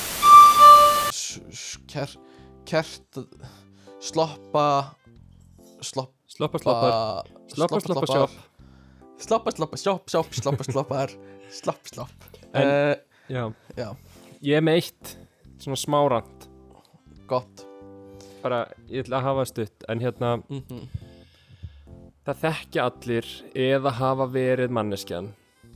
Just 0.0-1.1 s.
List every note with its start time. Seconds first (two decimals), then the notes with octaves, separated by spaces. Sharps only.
0.22 D6
0.61 D5